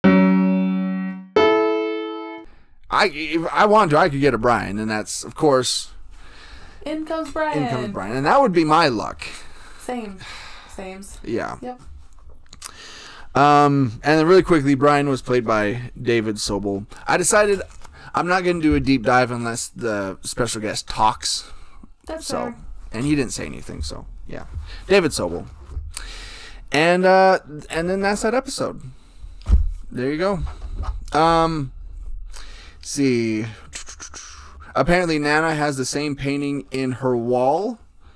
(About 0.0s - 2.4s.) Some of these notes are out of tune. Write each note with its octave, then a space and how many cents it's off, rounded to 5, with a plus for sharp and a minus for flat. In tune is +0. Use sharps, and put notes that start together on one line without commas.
F#3 +30 C#4 +25
E4 +0 A4 -25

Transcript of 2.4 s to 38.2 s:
I if I want to, I could get a Brian, and that's of course In comes Brian. in comes Brian, and that would be my luck. Same. Sames. Yeah. Yep. Um, and then really quickly, Brian was played by David Sobel. I decided I'm not going to do a deep dive unless the special guest talks. That's So, fair. and he didn't say anything. So, yeah, David Sobel. And uh, and then that's that episode. There you go. Um, see. Apparently, Nana has the same painting in her wall,